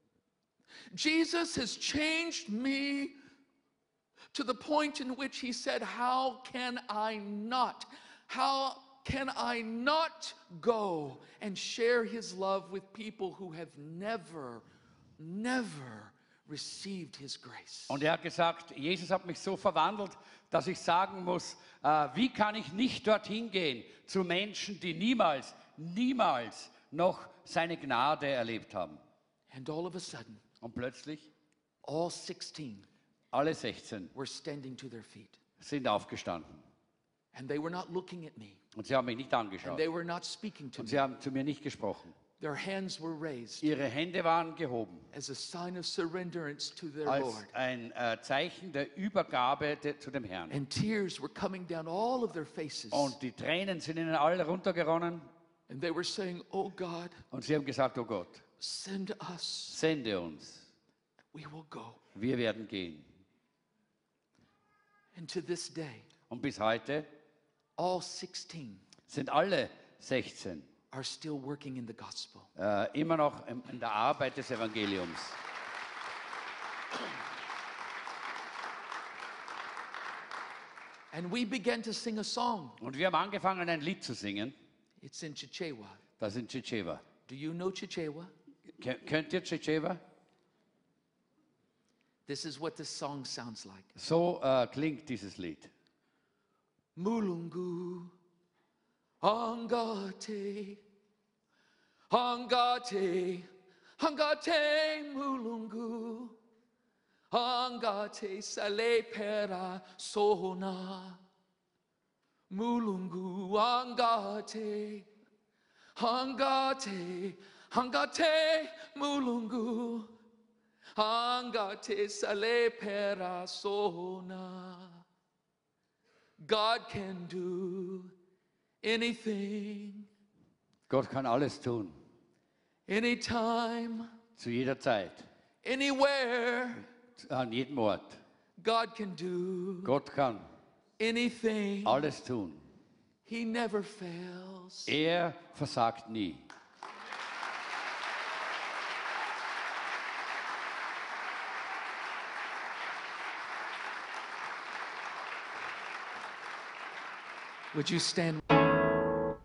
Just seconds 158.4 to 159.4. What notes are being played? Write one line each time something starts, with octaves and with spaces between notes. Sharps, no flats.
E2 D#3 A3 C#4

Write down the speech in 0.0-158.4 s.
Jesus has changed me to the point in which he said, How can I not? How can I not go and share his love with people who have never, never received his grace? Und er hat gesagt, Jesus hat mich so verwandelt, dass ich sagen muss, äh, wie kann ich nicht dorthin gehen zu Menschen, die niemals, niemals noch seine Gnade erlebt haben. And all of a sudden, Und plötzlich, all 16 alle 16 were standing to their feet. sind aufgestanden. And they were not looking at me, Und sie haben mich nicht and angeschaut. they were not speaking to Und me. sie haben zu mir nicht gesprochen. Their hands were raised. Ihre Hände waren gehoben as a sign of surrenderance to their als Lord. ein äh, Zeichen der Übergabe de, zu dem Herrn. And tears were coming down all of their faces. Und die Tränen sind ihnen alle runtergeronnen. And they were saying, Oh God, Und sie haben gesagt, oh Gott, send us. sende uns. We will go. Wir werden gehen. And to this day, Und bis heute all 16 sind alle 16 are still working in the gospel. äh, immer noch in, in der Arbeit des Evangeliums. And we began to sing a song. Und wir haben angefangen, ein Lied zu singen. It's in Chichewa. Das ist Chichewa. Do you know Chichewa? Ke- Könnt ihr Chichewa? This is what the song sounds like. So äh, klingt dieses Lied. Mulungu, Angate, Angate, Angate, Mulungu, Angate, Sale pera sona, Mulungu, Angate, Angate, Angate, Mulungu, Angate, Sale perasona. God can do anything, Gott kann alles tun, anytime, zu jeder Zeit, anywhere. an jedem Ort. God can do Gott kann anything. alles tun. He never fails. Er versagt nie. Would you stand